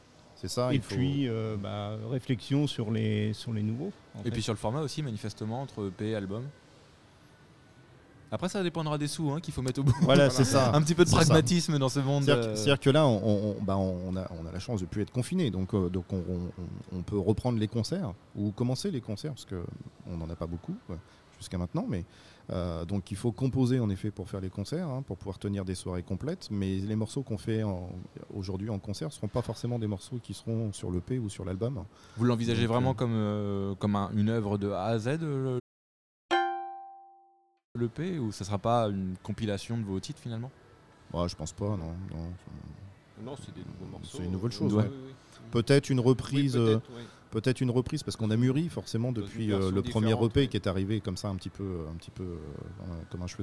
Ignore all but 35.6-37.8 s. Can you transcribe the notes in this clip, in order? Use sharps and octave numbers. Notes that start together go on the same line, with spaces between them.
F4 G5